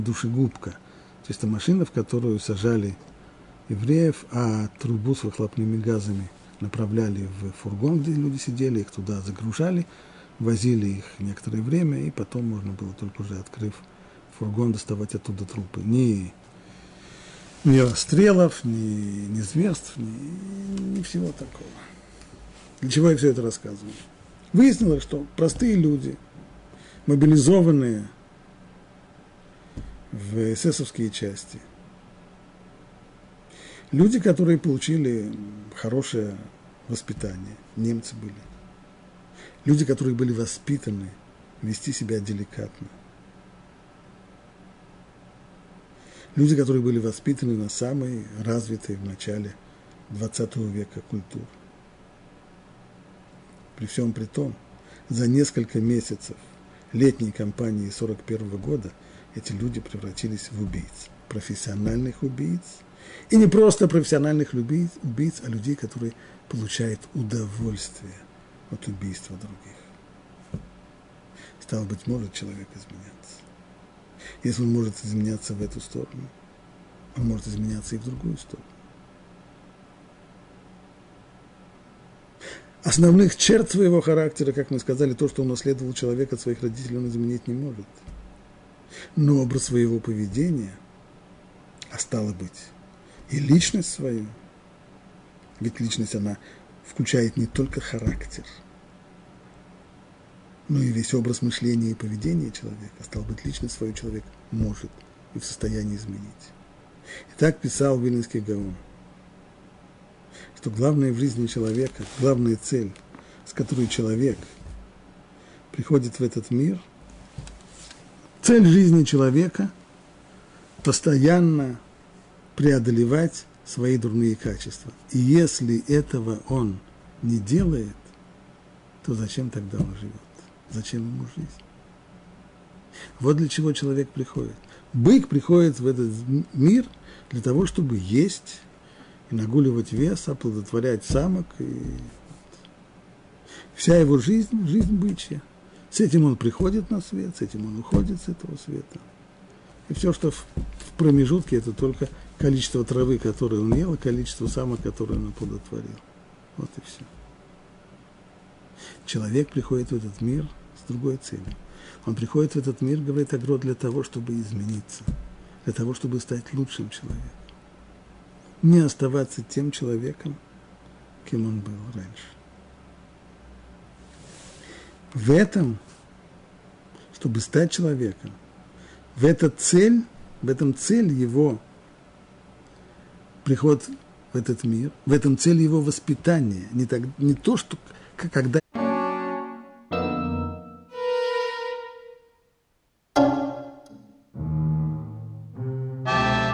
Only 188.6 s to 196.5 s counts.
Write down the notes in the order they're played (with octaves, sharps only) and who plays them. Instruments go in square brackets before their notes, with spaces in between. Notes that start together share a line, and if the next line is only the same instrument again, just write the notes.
[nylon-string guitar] F#3 [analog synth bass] A#3 [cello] C#4 [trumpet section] D4
[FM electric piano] F2 D3 A#3 B3 D#4 E6
[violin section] A#4 B4
[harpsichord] C#4 D4 F4 G4
[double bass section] D#2 A2 D#3
C3
[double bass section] C#2 B2 F3 [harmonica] G4 E5 A5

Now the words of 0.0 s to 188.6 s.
душегубка, то есть это машина, в которую сажали евреев, а трубу с выхлопными газами направляли в фургон, где люди сидели, их туда загружали, возили их некоторое время, и потом можно было только уже открыв фургон доставать оттуда трупы. Ни, ни расстрелов, ни, ни зверств, ни, ни всего такого. Для чего я все это рассказываю? Выяснилось, что простые люди, мобилизованные в эсэсовские части, люди, которые получили хорошее воспитание, немцы были, люди, которые были воспитаны вести себя деликатно, люди, которые были воспитаны на самой развитой в начале 20 века культуре. При всем при том, за несколько месяцев летней кампании 41 года эти люди превратились в убийц, профессиональных убийц, и не просто профессиональных убийц, убийц а людей, которые получают удовольствие от убийства других. Стало быть, может человек изменяться. Если он может изменяться в эту сторону, он может изменяться и в другую сторону. Основных черт своего характера, как мы сказали, то, что он наследовал человек от своих родителей, он изменить не может. Но образ своего поведения, а стало быть, и личность свою, ведь личность, она включает не только характер– но и весь образ мышления и поведения человека, стал быть, личность свою человек может и в состоянии изменить. И так писал Вильнинский Гаон, что главное в жизни человека, главная цель, с которой человек приходит в этот мир, цель жизни человека– постоянно преодолевать свои дурные качества. И если этого он не делает, то зачем тогда он живет? Зачем ему жизнь? Вот для чего человек приходит. Бык приходит в этот мир для того, чтобы есть и нагуливать вес, оплодотворять самок. И... Вся его жизнь– жизнь бычья. С этим он приходит на свет, с этим он уходит с этого света. И все, что в, промежутке, это только количество травы, которую он ел, и количество самок, которые он оплодотворил. Вот и все. Человек приходит в этот мир с другой целью. Он приходит в этот мир, говорит Агро, для того, чтобы измениться, для того, чтобы стать лучшим человеком. Не оставаться тем человеком, кем он был раньше. В этом, чтобы стать человеком, в эта цель, в этом цель его приход в этот мир, в этом цель его воспитания. Не, так, не то, что когда